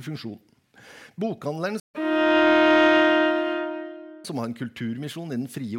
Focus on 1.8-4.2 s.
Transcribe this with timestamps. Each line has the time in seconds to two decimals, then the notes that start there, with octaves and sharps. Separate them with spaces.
2.00 D#4 F4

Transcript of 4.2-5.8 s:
som har en kulturmisjon i den frie